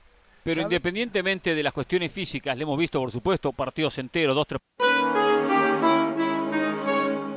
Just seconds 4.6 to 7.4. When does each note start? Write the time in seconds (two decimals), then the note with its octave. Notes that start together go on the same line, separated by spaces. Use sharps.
4.81 D#3 A#3 C#4 B4
5.15 G#4
5.49 G4
5.83 E4
6.18 D#3 G#3 C#4 E4
6.52 D#4
6.86 C#5